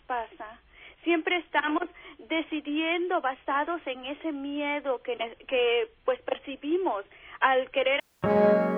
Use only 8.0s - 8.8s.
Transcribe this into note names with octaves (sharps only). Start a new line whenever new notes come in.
F#3 G#3 A#3 C#4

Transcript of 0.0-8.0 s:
pasa, siempre estamos decidiendo basados en ese miedo que, pues percibimos. Al querer